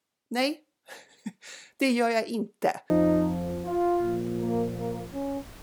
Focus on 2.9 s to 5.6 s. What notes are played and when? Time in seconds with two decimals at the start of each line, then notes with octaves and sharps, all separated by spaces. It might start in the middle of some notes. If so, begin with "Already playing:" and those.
Already playing: F2 F3 D#4
3.65 F4
4.02 A#2 F3
4.39 A#3
4.75 A#3
5.12 C#4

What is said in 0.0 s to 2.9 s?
Nej, det gör jag inte.